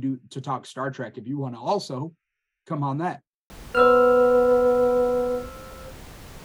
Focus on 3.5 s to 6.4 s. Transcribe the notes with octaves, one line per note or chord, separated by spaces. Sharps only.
B3 C5 E6 F6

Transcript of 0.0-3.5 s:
do to talk Star Trek. If you want to also come on that.